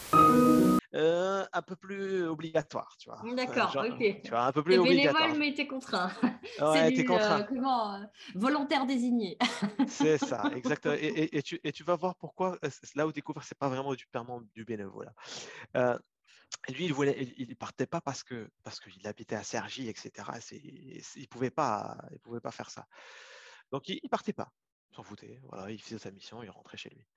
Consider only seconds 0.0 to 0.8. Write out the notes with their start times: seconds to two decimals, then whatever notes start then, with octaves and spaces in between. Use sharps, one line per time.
0.13 D#3 D#6
0.28 B3
0.42 D#4
0.58 F#3